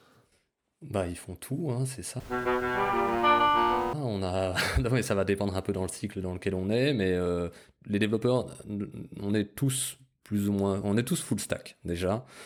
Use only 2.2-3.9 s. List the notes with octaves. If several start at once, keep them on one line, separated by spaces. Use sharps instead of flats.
B2
B2
B2
G3
A#2
A#2
D4
D4
A#2
B3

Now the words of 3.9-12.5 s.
On a, ça va dépendre un peu dans le cycle dans lequel on est, mais euh, les développeurs, on est tous plus ou moins, on est tous full stack déjà.